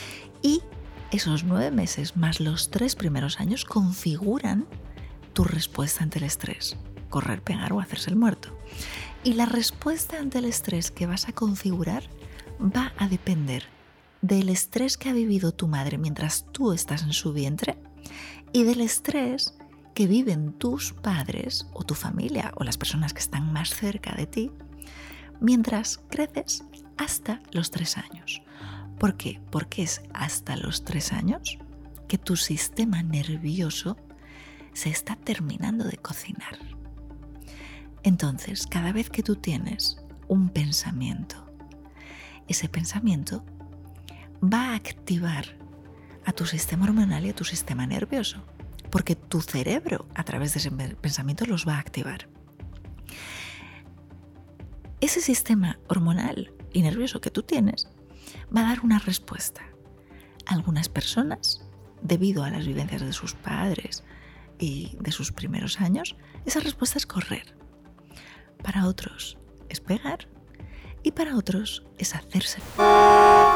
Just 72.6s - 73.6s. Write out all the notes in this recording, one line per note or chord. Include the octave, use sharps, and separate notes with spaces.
G#3 F4 F#4 D6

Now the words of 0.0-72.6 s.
y esos nueve meses más los tres primeros años configuran tu respuesta ante el estrés, correr, pegar o hacerse el muerto. Y la respuesta ante el estrés que vas a configurar va a depender del estrés que ha vivido tu madre mientras tú estás en su vientre y del estrés que viven tus padres o tu familia o las personas que están más cerca de ti mientras creces hasta los tres años. ¿Por qué? Porque es hasta los tres años que tu sistema nervioso se está terminando de cocinar. Entonces, cada vez que tú tienes un pensamiento, ese pensamiento va a activar a tu sistema hormonal y a tu sistema nervioso, porque tu cerebro a través de ese pensamiento los va a activar. Ese sistema hormonal y nervioso que tú tienes va a dar una respuesta. Algunas personas, debido a las vivencias de sus padres y de sus primeros años, esa respuesta es correr. Para otros es pegar y para otros es hacerse